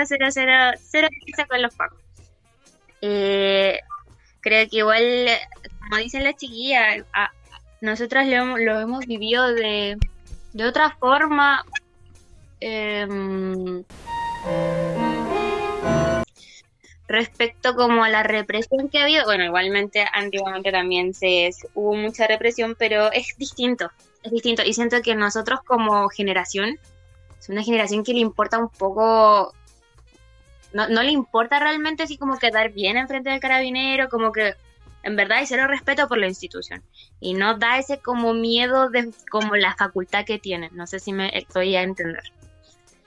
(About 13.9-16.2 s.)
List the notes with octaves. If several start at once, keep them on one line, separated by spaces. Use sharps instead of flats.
A#5
E3 C5 D5
A#3 D#4
F4 G4 G#4
D#2 C3 D#3 F3 E4 F#6